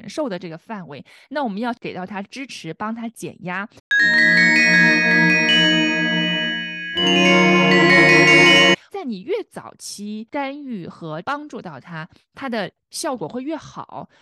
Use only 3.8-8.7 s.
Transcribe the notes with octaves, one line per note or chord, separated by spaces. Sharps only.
G#6
F3 A#3 D#4 A#6
A#6
B6
A#6 C#7
B6 D#7
G#6
A#6
B6
B6 D#7
D#7 F#7
D#3 F#3 C#4 F4 A#4 F#7
F7
D#7
C#7 F7
B6
A#6 C#7
B6 D#7
C#7 F7
D#7 F#7
F7